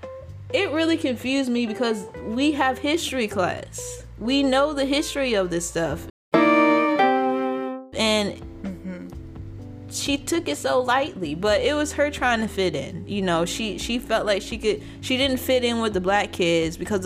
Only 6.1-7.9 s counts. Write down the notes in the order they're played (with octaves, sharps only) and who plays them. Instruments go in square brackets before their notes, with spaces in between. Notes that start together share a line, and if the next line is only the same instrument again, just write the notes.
[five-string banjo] A#3 E4 [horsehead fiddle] D#4 D5
[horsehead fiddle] C4 [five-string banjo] G4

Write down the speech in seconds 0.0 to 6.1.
it really confused me because we have history class. We know the history of this stuff.